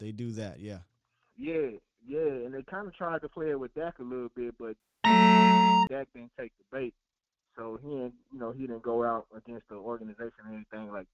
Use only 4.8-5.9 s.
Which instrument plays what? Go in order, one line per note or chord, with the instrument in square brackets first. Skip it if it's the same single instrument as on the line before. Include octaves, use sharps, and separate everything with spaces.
[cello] F#3 A3 [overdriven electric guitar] A#5